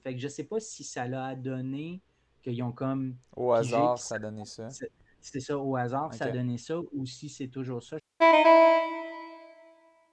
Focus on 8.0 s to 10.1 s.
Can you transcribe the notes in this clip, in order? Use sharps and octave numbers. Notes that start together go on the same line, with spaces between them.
E4
D#4
E4